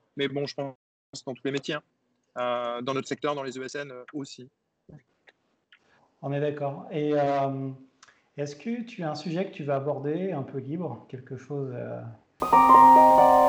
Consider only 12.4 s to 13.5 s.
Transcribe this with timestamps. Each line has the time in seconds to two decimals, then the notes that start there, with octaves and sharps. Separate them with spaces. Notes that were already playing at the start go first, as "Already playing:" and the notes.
12.42 D#6
12.52 C4 A#5 D6
12.69 C6
12.74 A#5 D6
12.82 C4
12.96 D#5 G5
13.10 C4
13.18 D5 F#5